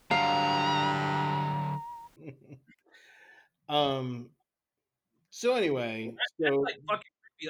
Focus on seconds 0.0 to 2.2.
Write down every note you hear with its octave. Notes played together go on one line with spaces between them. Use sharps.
G2 D3 F#3 F5 A#5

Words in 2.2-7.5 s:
um. So anyway, so Like fucking.